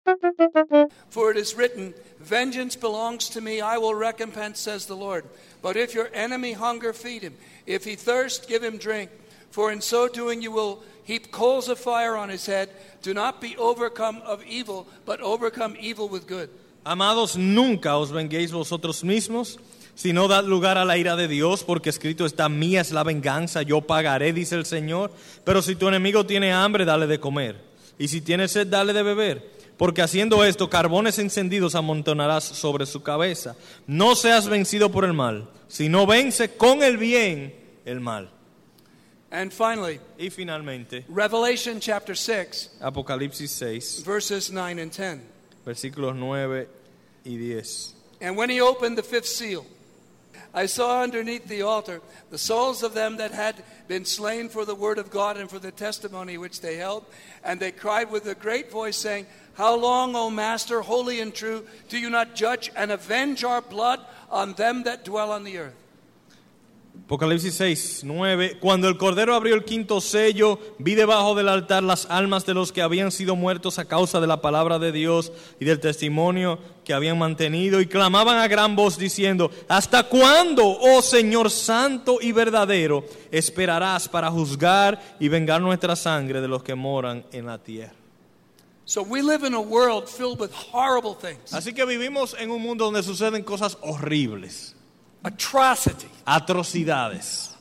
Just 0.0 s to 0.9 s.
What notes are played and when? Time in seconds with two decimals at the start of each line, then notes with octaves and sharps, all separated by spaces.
0.07 F#4
0.23 F4
0.40 E4
0.56 D#4
0.72 D4